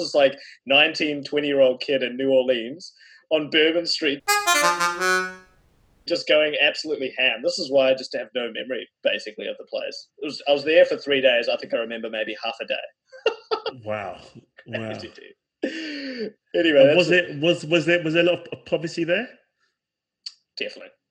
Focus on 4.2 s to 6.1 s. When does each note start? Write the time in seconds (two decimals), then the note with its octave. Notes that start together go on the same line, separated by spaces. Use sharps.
4.28 G#4
4.46 F4
4.54 D4
4.63 F3
4.80 F3
4.98 F#3